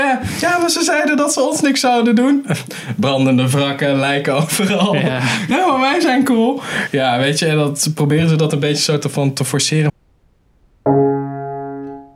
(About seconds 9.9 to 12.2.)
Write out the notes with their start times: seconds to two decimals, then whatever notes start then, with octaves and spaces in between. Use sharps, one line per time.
10.86 C#3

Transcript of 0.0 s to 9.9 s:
Ja, ja, maar ze zeiden dat ze ons niks zouden doen. Brandende wrakken, lijken overal. Ja. Ja. maar wij zijn cool. Ja, weet je, en dat proberen ze dat een beetje zo te, van, te forceren.